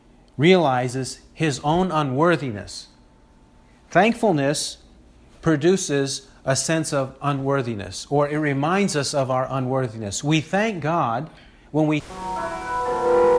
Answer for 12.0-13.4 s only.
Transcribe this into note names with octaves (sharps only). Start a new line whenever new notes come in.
F#3
E4 F#4
B4
B2 D#3 F3 A5
D#3 G3 G#3 D4
C#5 A#5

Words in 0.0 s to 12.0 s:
realizes his own unworthiness. Thankfulness produces a sense of unworthiness, or it reminds us of our unworthiness. We thank God when we